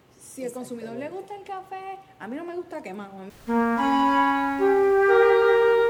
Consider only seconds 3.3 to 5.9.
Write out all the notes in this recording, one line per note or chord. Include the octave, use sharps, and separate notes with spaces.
A#3
C#4 B5
G4
A#4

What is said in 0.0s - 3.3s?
Si el consumidor le gusta el café, a mí no me gusta quemado, a mí